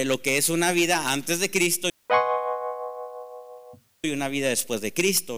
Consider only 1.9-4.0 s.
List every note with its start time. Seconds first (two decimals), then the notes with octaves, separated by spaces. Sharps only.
2.10 B4 D#5 F#5 G#5 C6 C#6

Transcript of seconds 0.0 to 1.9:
lo que es una vida antes de Cristo